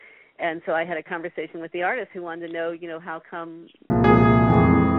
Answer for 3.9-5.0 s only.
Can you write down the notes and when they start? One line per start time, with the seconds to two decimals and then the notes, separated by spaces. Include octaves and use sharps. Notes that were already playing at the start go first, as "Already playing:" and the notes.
Already playing: C2 A#2 F3 G#3
4.04 G#4
4.48 F2 E3 G#3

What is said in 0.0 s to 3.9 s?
And so I had a conversation with the artist who wanted to know, you know, how come